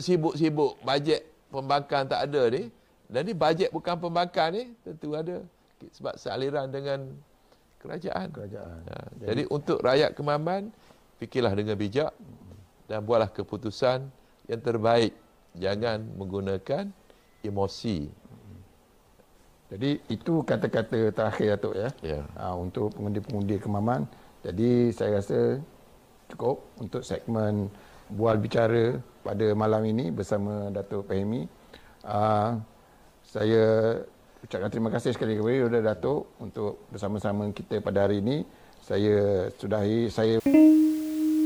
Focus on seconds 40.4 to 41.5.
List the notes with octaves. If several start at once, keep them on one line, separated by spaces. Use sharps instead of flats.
C#4
D#4